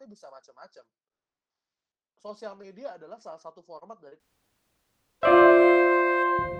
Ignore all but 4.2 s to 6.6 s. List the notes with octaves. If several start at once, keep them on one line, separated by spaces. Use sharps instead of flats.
F4 C5 D5 E5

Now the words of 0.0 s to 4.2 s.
bisa macam-macam. Sosial media adalah salah satu format dari